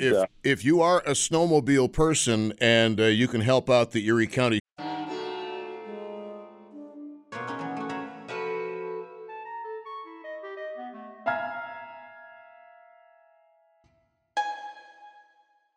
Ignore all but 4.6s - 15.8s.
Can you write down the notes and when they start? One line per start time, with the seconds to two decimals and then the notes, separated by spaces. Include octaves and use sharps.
4.78 G2 D#3 D4 F#5
5.08 A#2 A3 C4 F#4
5.85 G#3
6.72 D4
7.32 B2 A#3 F4 B4 C#5
7.47 C#4 D#4 G#4 B4
7.59 E3 F#3
7.77 A3 F#4
7.89 C#5 E5 F5 A#5 B5
8.28 F3 F#4 A4 B4
9.29 A5
9.45 A#5
9.64 A4
9.86 C#6
10.06 E4
10.24 D#5
10.43 G4
10.57 D#5
10.77 B3
10.94 A3
11.26 E5 F5 G#5 A#5 F6 G#6
14.37 G#5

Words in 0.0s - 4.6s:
if, uh, if you are a snowmobile person and uh, you can help out the Erie County